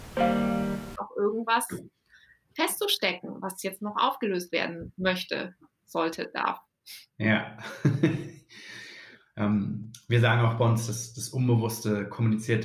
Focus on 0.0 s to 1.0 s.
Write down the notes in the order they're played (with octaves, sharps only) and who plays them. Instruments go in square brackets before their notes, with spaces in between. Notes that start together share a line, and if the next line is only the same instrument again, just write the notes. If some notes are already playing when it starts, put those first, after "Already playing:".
[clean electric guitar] D#2 G3 A#3 [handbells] C5 F5